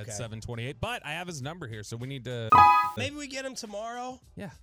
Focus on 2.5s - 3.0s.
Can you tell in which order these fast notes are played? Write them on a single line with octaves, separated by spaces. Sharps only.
D#6 B5 G#5